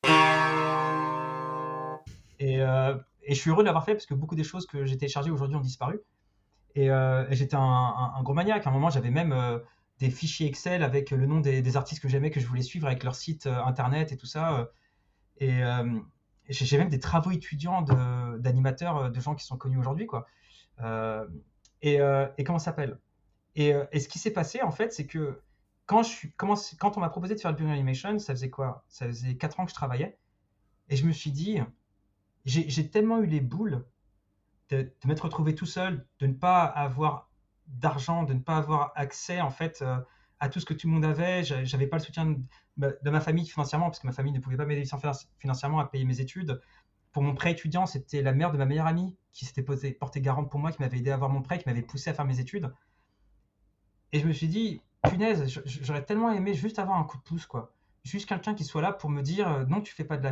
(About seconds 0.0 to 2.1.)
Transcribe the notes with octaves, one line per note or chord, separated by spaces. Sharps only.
C3 D#3